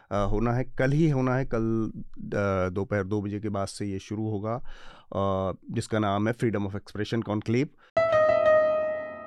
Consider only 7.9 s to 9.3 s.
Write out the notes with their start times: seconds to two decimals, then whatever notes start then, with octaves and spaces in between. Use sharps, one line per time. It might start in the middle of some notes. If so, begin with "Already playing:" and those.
7.97 E5
8.12 D#5
8.29 E5
8.46 D#5